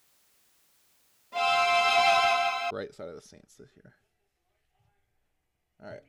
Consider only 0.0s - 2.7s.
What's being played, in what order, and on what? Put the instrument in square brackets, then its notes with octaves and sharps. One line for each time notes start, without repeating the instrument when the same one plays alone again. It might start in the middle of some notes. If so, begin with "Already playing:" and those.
[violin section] F5 G5 C6 E6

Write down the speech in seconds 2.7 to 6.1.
right side of the Saints this year. All right,